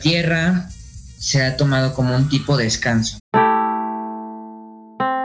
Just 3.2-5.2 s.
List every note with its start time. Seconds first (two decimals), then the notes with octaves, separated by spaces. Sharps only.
3.34 A3 E4 G4
5.00 C4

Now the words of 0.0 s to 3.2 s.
Tierra se ha tomado como un tipo de descanso,